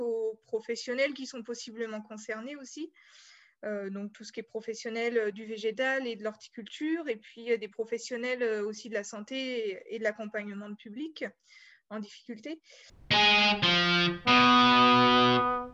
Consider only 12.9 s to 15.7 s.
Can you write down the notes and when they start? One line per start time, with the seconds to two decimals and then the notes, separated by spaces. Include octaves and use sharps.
13.11 G#3 G#4
13.63 F3
14.27 B2 B3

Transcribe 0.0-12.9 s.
aux professionnels qui sont possiblement concernés aussi. Donc tout ce qui est professionnel du végétal et de l'horticulture, et puis des professionnels aussi de la santé et de l'accompagnement de public en difficulté.